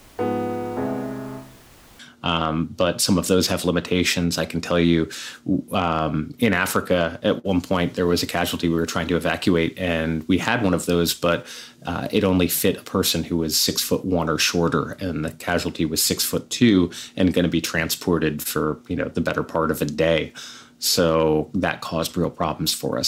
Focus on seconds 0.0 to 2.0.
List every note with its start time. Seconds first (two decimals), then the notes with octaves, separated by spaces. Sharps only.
0.19 G#2 F3 G#3 B3
0.77 C2 C3 G#3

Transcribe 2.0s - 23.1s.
Um, but some of those have limitations. I can tell you um, in Africa, at one point, there was a casualty we were trying to evacuate, and we had one of those, but uh, it only fit a person who was six foot one or shorter, and the casualty was six foot two and going to be transported for you know the better part of a day. So that caused real problems for us.